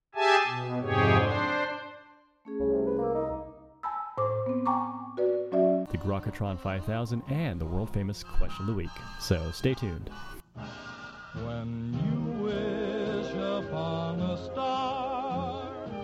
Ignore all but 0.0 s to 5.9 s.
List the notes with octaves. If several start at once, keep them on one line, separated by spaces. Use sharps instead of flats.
G4 G#4 E5 G#5 A5
B2
F2 G#2 C3 G4 G#4 C#5
D4 C5
A3 C#4 G#4
C2 C#3
C3
B4
A#3 D6 E6
D#4
G#5 A5 B5 E6
A2 C5 D6
B3 C4
G5 G#5 A#5 C#6 D6
F#4 B4 D5
F#3 C#4 F#4 D5 E5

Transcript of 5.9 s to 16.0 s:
the Grokatron 5000 and the world famous Question of the Week. So stay tuned. When you wish upon a star,